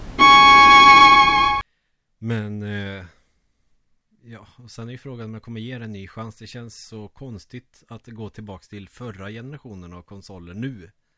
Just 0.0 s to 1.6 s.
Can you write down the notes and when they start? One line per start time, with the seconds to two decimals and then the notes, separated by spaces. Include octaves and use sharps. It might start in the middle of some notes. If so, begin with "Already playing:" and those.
0.20 G#5 C#6